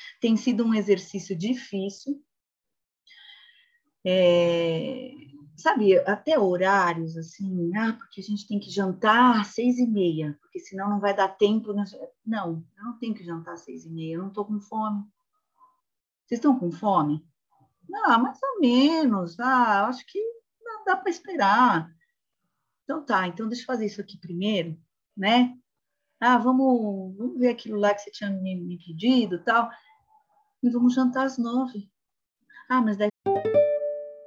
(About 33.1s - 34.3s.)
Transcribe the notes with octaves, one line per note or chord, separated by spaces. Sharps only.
G4
D#5
A4
D5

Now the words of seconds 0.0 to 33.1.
tem sido um exercício difícil. É, sabe, até horários, assim, ah, porque a gente tem que jantar às seis e meia, porque senão não vai dar tempo. Não, eu não tenho que jantar às seis e meia, eu não estou com fome. Vocês estão com fome? Ah, mais ou menos, ah, acho que dá para esperar. Então tá, então deixa eu fazer isso aqui primeiro, né? Ah, vamos, vamos ver aquilo lá que você tinha me, me pedido tal. vamos jantar às nove. Ah, mas daí